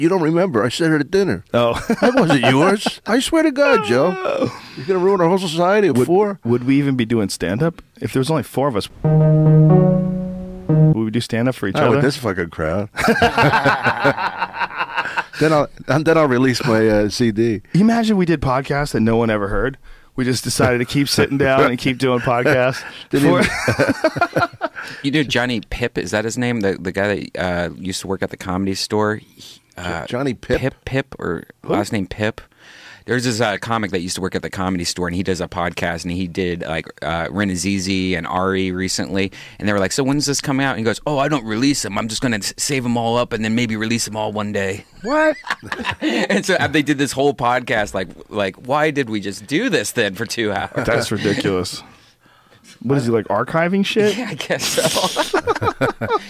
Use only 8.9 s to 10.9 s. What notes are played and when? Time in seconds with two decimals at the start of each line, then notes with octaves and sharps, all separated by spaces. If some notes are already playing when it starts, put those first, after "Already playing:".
9.04 D#3
9.20 D#3
9.46 D#3
9.70 F#3
10.69 D#3